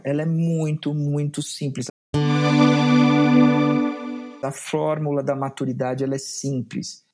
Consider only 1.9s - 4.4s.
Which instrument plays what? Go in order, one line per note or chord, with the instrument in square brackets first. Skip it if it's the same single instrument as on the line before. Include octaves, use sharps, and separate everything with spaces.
[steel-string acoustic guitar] D3 [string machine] B3 D4 D6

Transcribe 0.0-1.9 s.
Ela é muito, muito simples.